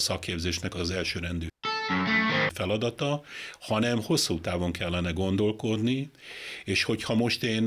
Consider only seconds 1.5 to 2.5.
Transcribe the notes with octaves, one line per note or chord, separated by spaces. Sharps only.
A4
F#2
A3
D#3 C4